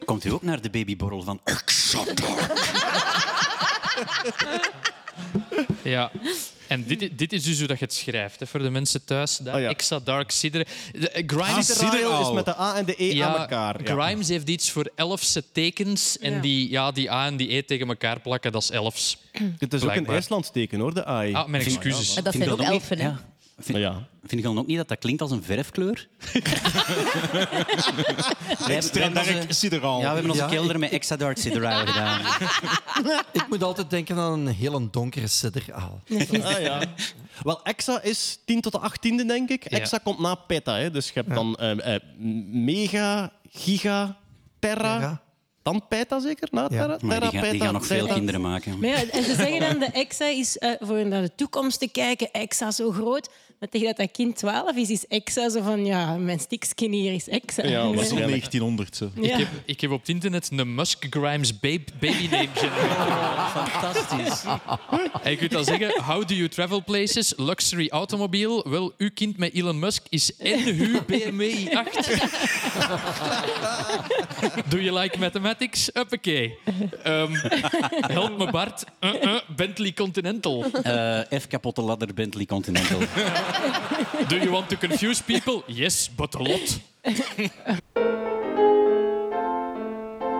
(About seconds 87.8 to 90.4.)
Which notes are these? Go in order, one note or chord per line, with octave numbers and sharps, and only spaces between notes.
A3 A#4
A4
C4 D#4 G4
G#4
A3
C4 F4 A4 C5
A3
C4 F4 A4 C5